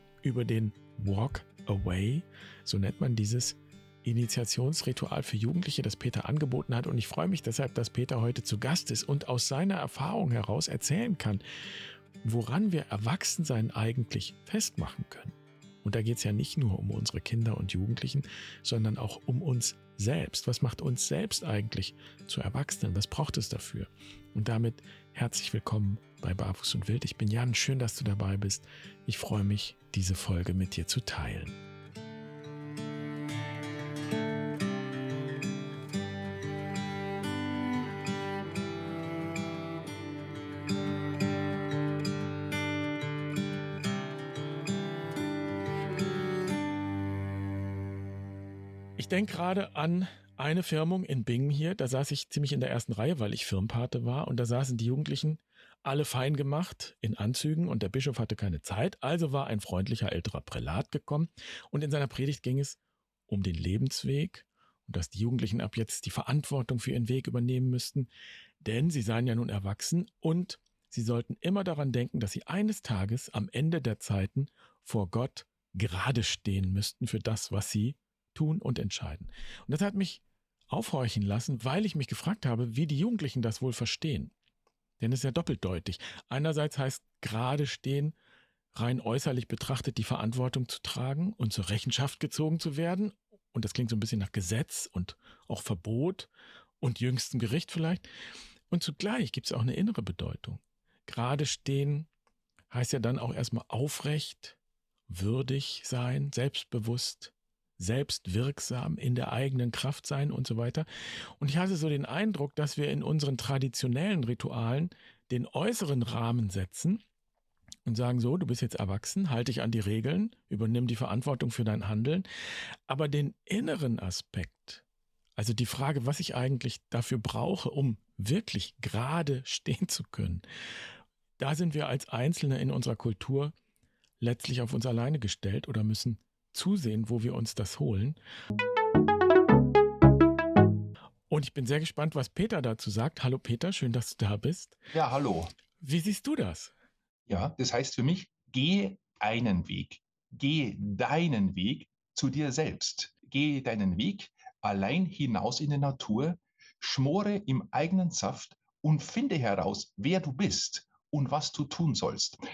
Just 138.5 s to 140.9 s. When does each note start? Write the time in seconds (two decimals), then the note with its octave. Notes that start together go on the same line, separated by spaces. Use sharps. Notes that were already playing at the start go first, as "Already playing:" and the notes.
Already playing: A2 G#3
138.59 B4
138.77 A4
138.94 F#2 D#3 A3 F#4
139.08 G#4
139.21 F#4
139.30 E4
139.35 F#4
139.48 C#2 C#3 G#3 B3 A4
139.75 G#4
140.02 C#2 C#3 G#3 E4
140.21 E4
140.39 E4
140.56 G#2 E3 G#3 F#4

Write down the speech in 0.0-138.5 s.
über den Walk Away, so nennt man dieses Initiationsritual für Jugendliche, das Peter angeboten hat. Und ich freue mich deshalb, dass Peter heute zu Gast ist und aus seiner Erfahrung heraus erzählen kann, woran wir Erwachsensein eigentlich festmachen können. Und da geht es ja nicht nur um unsere Kinder und Jugendlichen, sondern auch um uns selbst. Was macht uns selbst eigentlich zu Erwachsenen? Was braucht es dafür? Und damit herzlich willkommen bei Barfuß und Wild. Ich bin Jan, schön, dass du dabei bist. Ich freue mich, diese Folge mit dir zu teilen. Denke gerade an eine Firmung in Bingen hier. Da saß ich ziemlich in der ersten Reihe, weil ich Firmpate war. Und da saßen die Jugendlichen alle fein gemacht in Anzügen und der Bischof hatte keine Zeit. Also war ein freundlicher älterer Prälat gekommen. Und in seiner Predigt ging es um den Lebensweg und dass die Jugendlichen ab jetzt die Verantwortung für ihren Weg übernehmen müssten. Denn sie seien ja nun erwachsen und sie sollten immer daran denken, dass sie eines Tages am Ende der Zeiten vor Gott gerade stehen müssten für das, was sie tun und entscheiden. Und das hat mich aufhorchen lassen, weil ich mich gefragt habe, wie die Jugendlichen das wohl verstehen. Denn es ist ja doppeldeutig. Einerseits heißt gerade stehen, rein äußerlich betrachtet die Verantwortung zu tragen und zur Rechenschaft gezogen zu werden. Und das klingt so ein bisschen nach Gesetz und auch Verbot und jüngstem Gericht vielleicht. Und zugleich gibt es auch eine innere Bedeutung. Gerade stehen heißt ja dann auch erstmal aufrecht, würdig sein, selbstbewusst, selbstwirksam in der eigenen Kraft sein und so weiter. Und ich hatte so den Eindruck, dass wir in unseren traditionellen Ritualen den äußeren Rahmen setzen und sagen so, du bist jetzt erwachsen, halte dich an die Regeln, übernimm die Verantwortung für dein Handeln, aber den inneren Aspekt, also die Frage, was ich eigentlich dafür brauche, um wirklich gerade stehen zu können, da sind wir als Einzelne in unserer Kultur letztlich auf uns alleine gestellt oder müssen zusehen, wo wir uns das holen.